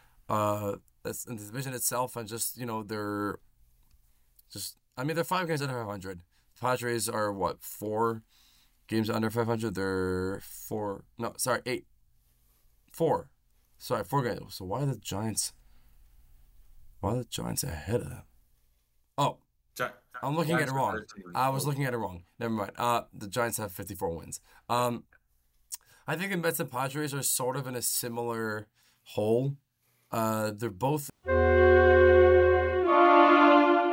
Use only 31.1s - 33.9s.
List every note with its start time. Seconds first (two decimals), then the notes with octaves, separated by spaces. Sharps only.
31.27 E2 F#4 C5
32.87 D4 F4 D#5 C#6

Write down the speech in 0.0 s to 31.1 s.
Uh, in the division itself, and just you know they're just I mean they're five games under 500. Padres are what four games under 500. They're four. No, sorry, eight. Four. Sorry, four games. So why are the Giants? Why are the Giants ahead of them? Oh, I'm looking Giants at it wrong. I was looking at it wrong. Never mind. Uh, the Giants have 54 wins. Um, I think the Mets and Padres are sort of in a similar hole. Uh, they're both